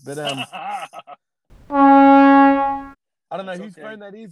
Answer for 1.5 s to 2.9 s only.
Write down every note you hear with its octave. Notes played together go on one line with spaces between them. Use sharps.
C#4